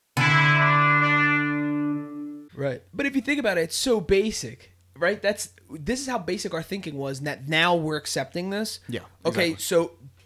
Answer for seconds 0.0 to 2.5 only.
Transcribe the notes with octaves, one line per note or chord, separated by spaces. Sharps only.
D3 E4
D4
D4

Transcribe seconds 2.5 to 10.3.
Right. But if you think about it, it's so basic, right? That's this is how basic our thinking was, and that now we're accepting this. Yeah, Okay, exactly. so